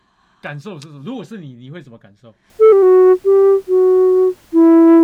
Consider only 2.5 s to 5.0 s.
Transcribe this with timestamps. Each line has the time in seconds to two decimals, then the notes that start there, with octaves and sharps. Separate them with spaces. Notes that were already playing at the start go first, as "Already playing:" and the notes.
2.60 A4
2.72 G4
2.82 F#4
3.25 G4
3.68 F#4
4.53 E4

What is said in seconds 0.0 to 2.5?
感受是什么？如果是你，你会怎么感受？